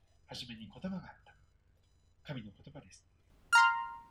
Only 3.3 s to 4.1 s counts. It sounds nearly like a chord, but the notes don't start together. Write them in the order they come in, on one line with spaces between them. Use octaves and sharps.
F6 A#5 C6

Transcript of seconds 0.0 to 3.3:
はじめに言葉があった。神の言葉です。